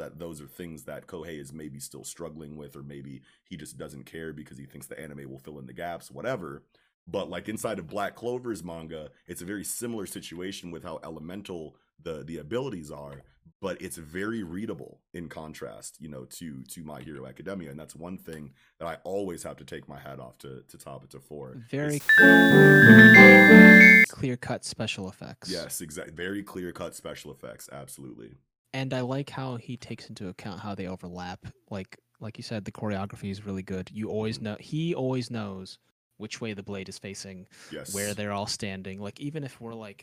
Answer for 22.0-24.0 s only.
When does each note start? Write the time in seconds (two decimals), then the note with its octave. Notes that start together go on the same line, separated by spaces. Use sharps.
22.09 A6
22.17 F3 A3 C#4 G6
22.50 D3 G3 B3
22.82 A#2 F3 A3 G#6
22.99 A6
23.14 G3 B3 D#4 G4 C5 C7
23.47 F#3 A3 D4
23.81 C#7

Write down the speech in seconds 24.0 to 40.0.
clear cut special effects Yes, exactly. Very clear cut special effects. Absolutely. and I like how he takes into account how they overlap. Like like you said, the choreography is really good. You always know he always knows which way the blade is facing, Yes. where they're all standing. Like even if we're like